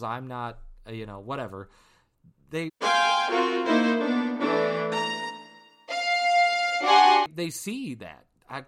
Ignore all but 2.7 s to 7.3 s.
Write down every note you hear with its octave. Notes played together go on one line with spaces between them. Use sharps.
F5 G5 G#5 C6
C4 F4 F#4 A#4
A#3 D#4 E4 A#4 C5
B3 D4
E3 A3 D4
A#5
F5
D4 F#4 G4 F#5 G#5 C6